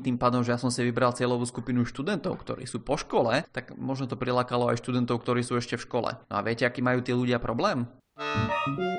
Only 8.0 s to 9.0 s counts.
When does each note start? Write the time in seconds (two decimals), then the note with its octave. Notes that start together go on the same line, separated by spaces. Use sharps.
8.19 D3 E5 D#6
8.35 G2 A#2
8.49 D5 E5 A#5 D#6
8.66 C#3
8.78 F#3 F5